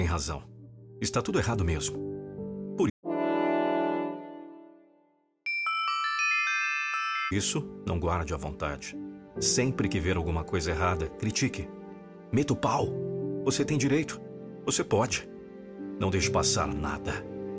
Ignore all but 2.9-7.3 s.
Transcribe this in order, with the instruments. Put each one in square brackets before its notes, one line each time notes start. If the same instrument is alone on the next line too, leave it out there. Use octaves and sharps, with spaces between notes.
[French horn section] E3 F#3 G#3 D4 E4
[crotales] D7
E6
D6
A6
D#7
C7
G6
E7
E6
C7